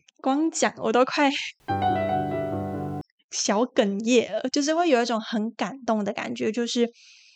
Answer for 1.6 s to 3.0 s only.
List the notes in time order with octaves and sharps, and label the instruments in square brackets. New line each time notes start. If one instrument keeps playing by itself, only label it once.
[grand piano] G2 G5
F#5
G2
E5
D3 F#5
G3 E5
G2
D3